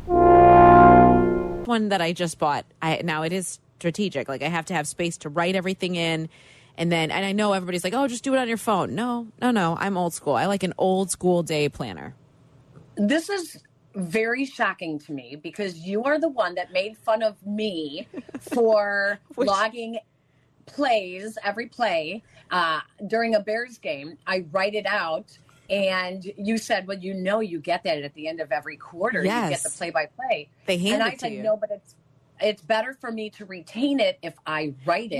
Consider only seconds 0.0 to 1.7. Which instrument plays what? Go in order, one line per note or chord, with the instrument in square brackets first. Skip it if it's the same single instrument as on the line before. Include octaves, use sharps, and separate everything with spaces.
[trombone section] B1 F4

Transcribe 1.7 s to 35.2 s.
one that i just bought i now it is strategic. Like i have to have space to write everything in. And then and i know everybody's like oh just do it on your phone. No no no i'm old school. I like an old school day planner. This is very shocking to me because you are the one that made fun of me for logging plays every play uh, during a Bears game. I write it out. And you said, well, you know, you get that at the end of every quarter. You get the play by play. They hand And I to said, you. no, but it's it's better for me to retain it if I write it.